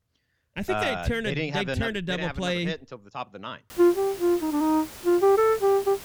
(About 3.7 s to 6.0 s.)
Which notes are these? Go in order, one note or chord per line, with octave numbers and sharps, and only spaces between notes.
F4
G4
F4
D#4
D4
D#4
F4
G4
A4
G4
G4